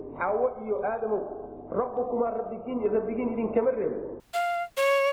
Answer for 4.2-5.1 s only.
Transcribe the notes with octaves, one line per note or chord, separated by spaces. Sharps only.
F5
C#5